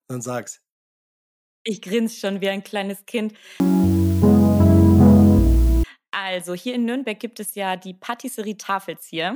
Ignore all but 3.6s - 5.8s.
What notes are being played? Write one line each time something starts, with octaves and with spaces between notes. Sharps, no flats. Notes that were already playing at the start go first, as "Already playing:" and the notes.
Already playing: F#3 C#4 E4
F#2
C#3 G#3 B3
F#2 E4
C#3 G#3 B3
A#1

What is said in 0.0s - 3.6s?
Dann sag's. Ich grinse schon wie ein kleines Kind.